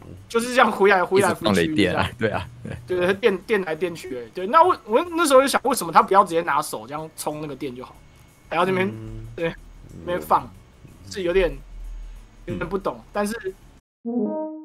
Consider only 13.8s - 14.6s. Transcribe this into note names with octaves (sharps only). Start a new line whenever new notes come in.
A#3
B3
G#3
D#4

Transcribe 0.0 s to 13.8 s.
就是这样回来回来回去电啊，对啊，对对，电电来电去，对，那我我那时候就想，为什么他不要直接拿手这样冲那个电就好，还要这边对那边放，是有点。有点不懂，但是